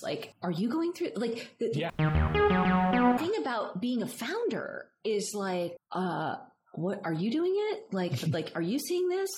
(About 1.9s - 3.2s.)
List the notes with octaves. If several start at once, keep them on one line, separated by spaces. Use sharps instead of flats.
D#3
D#2
G#4
F#3
F#3
B3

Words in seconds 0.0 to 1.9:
Like, are you going through, like, the, the yeah.